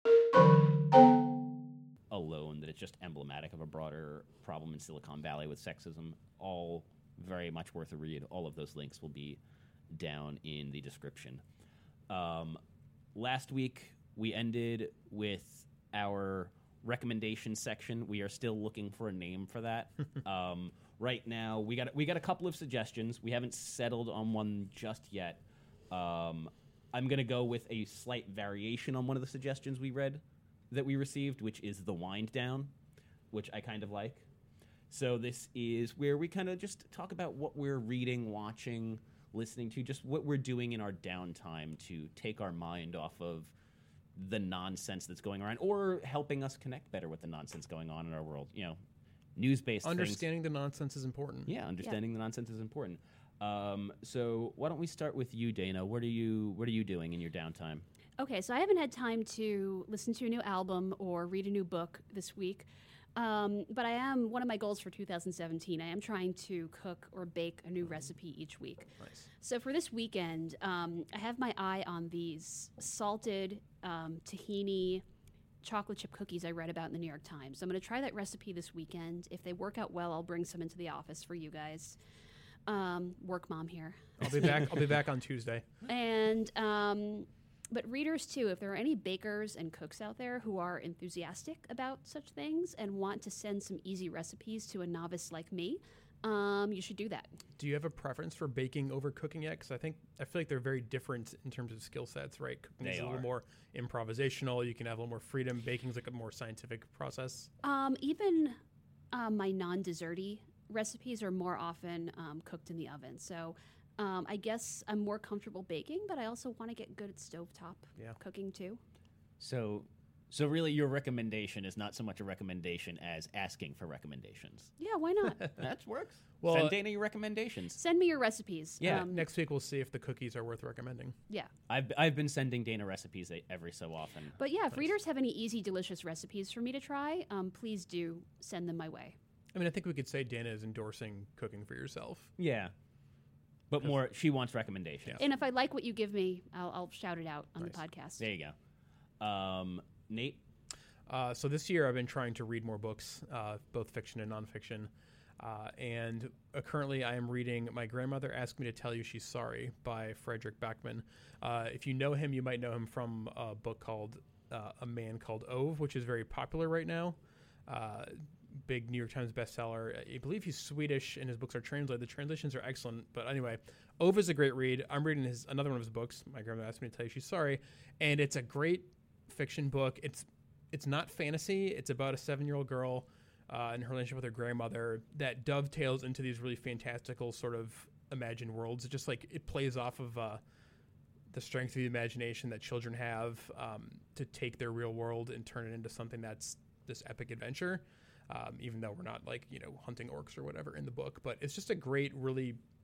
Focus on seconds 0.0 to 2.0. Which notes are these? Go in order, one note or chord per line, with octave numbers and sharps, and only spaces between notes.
A#4
D3 E3 F#3 C5 B5 C#6
B3 A4 C5 G5 A#5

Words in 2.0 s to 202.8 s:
alone; that it's just emblematic of a broader problem in Silicon Valley with sexism. All very much worth a read. All of those links will be down in the description. Um, last week we ended with our recommendation section. We are still looking for a name for that. um, right now, we got we got a couple of suggestions. We haven't settled on one just yet. Um, I'm to go with a slight variation on one of the suggestions we read that we received, which is the wind down, which I kind of like. So this is where we kind of just talk about what we're reading, watching, listening to, just what we're doing in our downtime to take our mind off of the nonsense that's going around or helping us connect better with the nonsense going on in our world. You know, news-based things. Understanding the nonsense is important. Yeah, understanding the nonsense is important. Um, so why don't we start with you, Dana? What are you What are you doing in your downtime? Okay, so I haven't had time to listen to a new album or read a new book this week. Um, but I am, one of my goals for 2017, I am trying to cook or bake a new recipe each week. Nice. So for this weekend, um, I have my eye on these salted um, tahini chocolate chip cookies I read about in the New York Times. I'm going to try that recipe this weekend. If they work out well, I'll bring some into the office for you guys. Um, work mom here. I'll be back. I'll be back on Tuesday. And um, but readers too, if there are any bakers and cooks out there who are enthusiastic about such things and want to send some easy recipes to a novice like me, um, you should do that. Do you have a preference for baking over cooking yet? Because I think I feel like they're very different in terms of skill sets, right? Cooking is They a little more improvisational. You can have a little more freedom. Baking is like a more scientific process. Um, even um, my non-desserty recipes are more often um, cooked in the oven. So um, I guess I'm more comfortable baking, but I also want to get good at stovetop Yeah. cooking too. So, so really, your recommendation is not so much a recommendation as asking for recommendations. Yeah, why not? that works. Well, Send Dana your recommendations. Send me your recipes. Yeah, Um, Next week we'll see if the cookies are worth recommending. yeah. I've I've been sending Dana recipes every so often. But yeah, if readers have any easy, delicious recipes for me to try, um, please do send them my way. I mean, I think we could say Dana is endorsing cooking for yourself. yeah, but more. She wants recommendations. And if I like what you give me, I'll, I'll shout it out on the podcast. There you go. Um, Nate. Uh, so this year I've been trying to read more books, uh, both fiction and nonfiction. Uh, and uh, currently I am reading My Grandmother Asked Me to Tell You She's Sorry by Fredrik Backman. Uh, if you know him, you might know him from a book called uh, A Man Called Ove, which is very popular right now. Big New York Times bestseller. I believe he's Swedish and his books are translated. The translations are excellent. But anyway, Ove is a great read. I'm reading his another one of his books. My grandmother asked me to tell you she's sorry, and it's a great fiction book. It's it's not fantasy. It's about a seven year old girl uh, and her relationship with her grandmother that dovetails into these really fantastical sort of imagined worlds. It just like it plays off of. Uh, the strength of the imagination that children have um, to take their real world and turn it into something that's this epic adventure. Um, even though we're not like you know hunting orcs or whatever in the book, but it's just a great, really